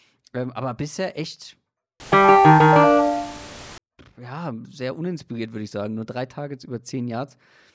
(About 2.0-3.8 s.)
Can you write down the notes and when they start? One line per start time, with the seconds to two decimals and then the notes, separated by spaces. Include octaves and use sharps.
2.12 G3 G5
2.24 A5
2.28 G4
2.36 G5
2.45 D#3 A5
2.60 D#3 A#4
2.73 D5
2.76 D4
2.84 F5